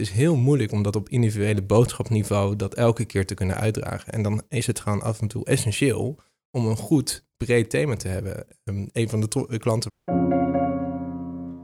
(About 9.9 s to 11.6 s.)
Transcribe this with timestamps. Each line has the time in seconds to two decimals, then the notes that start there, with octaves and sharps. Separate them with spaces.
10.08 F2 C#3 F3 C#5 F5
10.31 C#5 F5
10.54 C#5 F5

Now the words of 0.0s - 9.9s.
is heel moeilijk om dat op individuele boodschapniveau dat elke keer te kunnen uitdragen. En dan is het gewoon af en toe essentieel om een goed breed thema te hebben. Um, een van de tro- klanten